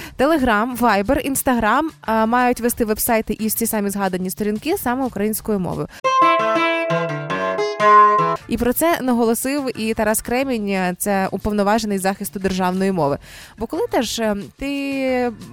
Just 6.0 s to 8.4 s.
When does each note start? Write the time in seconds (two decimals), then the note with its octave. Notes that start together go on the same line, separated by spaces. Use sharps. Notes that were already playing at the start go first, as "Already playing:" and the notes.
6.04 C5
6.22 E4
6.39 A3
6.55 E4
6.90 E3
7.09 D3
7.30 F#2
7.58 G#4
7.80 G#3
8.18 E3